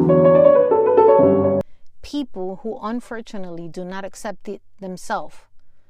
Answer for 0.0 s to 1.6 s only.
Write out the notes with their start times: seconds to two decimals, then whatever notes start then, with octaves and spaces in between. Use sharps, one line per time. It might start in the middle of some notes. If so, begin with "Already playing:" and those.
Already playing: E2 D3 F#3
0.09 C#5
0.24 C#5
0.35 D5
0.44 C#5
0.55 B4
0.71 A4
0.86 B4
0.97 A4
1.08 C#5
1.18 G1 F#2 D3 G3
1.44 C#5